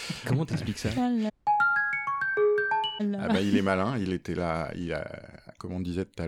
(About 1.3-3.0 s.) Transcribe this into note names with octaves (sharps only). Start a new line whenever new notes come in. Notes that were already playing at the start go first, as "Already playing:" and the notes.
G#5
F6
G#6
C#7
C#6
G6
G#4
G6
A5
F#7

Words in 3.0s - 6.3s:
ah bah, Il est malin, il était là, il a, comme on disait tout à